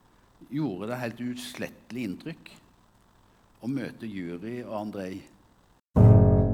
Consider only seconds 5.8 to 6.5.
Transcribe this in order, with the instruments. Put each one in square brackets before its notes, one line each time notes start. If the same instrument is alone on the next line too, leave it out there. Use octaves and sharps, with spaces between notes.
[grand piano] F#1 [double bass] A2